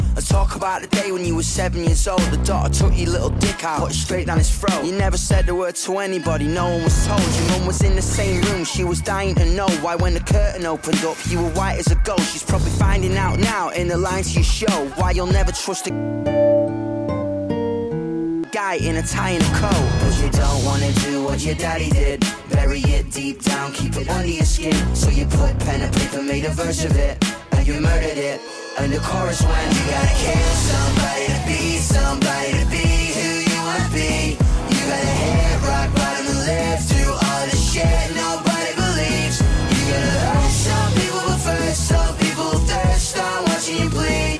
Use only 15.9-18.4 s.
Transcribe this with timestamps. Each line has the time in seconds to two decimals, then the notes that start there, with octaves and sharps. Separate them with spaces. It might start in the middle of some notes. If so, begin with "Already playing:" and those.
Already playing: A2 D4
16.26 A2 D5
16.68 D4
17.09 G2 C5
17.49 A#3 A#4
17.91 E3